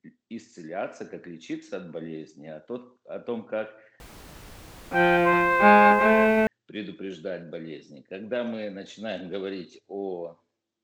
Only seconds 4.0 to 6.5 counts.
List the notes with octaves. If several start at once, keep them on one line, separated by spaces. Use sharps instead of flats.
F3 G5
C5
G#3
A3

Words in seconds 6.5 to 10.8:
предупреждать болезни. Когда мы начинаем говорить о